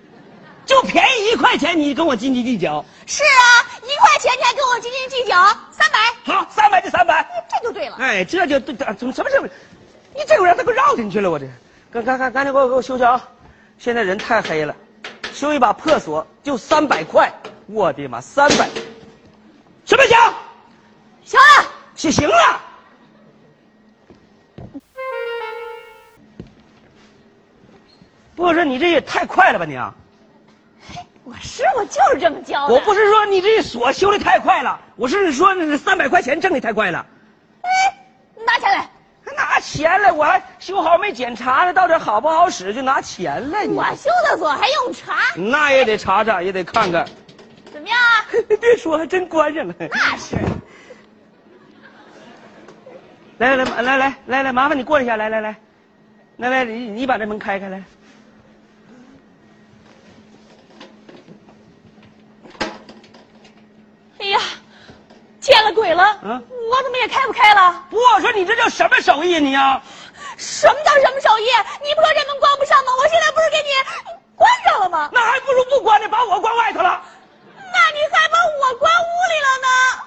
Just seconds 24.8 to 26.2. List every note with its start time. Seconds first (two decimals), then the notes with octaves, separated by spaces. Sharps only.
24.98 C5
25.11 A#4
25.26 A#4
25.40 A4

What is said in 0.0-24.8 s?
就便宜一块钱，你跟我斤斤计较？是啊，一块钱你还跟我斤斤计较？三百。好，三百就三百。这就对了。哎，这就对，怎么什么什么？你这会儿他给我绕进去了？我这，赶赶赶赶紧给我给我修修啊！现在人太黑了，修一把破锁就三百块，我的妈，三百，行不行？行了，行行了。